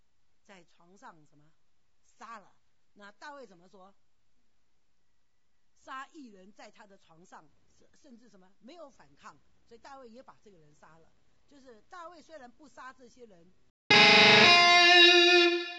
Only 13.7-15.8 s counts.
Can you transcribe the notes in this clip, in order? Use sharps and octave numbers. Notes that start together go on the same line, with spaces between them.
A3 G#4
F4